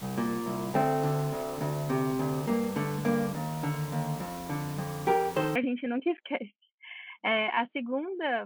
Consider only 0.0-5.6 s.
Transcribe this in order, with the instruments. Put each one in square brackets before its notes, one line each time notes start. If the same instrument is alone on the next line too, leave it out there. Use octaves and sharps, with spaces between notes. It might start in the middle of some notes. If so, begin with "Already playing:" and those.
Already playing: [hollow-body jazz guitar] C2
A#2
C2
D2 A3 C4
D3
D2
D2
C3
D2
G2 A#3
D3 A3
G2 A#3
D#2
D3
D#2
F2
D3
F2
F2 G4 A#4
D#3 A4 C5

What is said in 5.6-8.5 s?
a gente nunca esquece. É, a segunda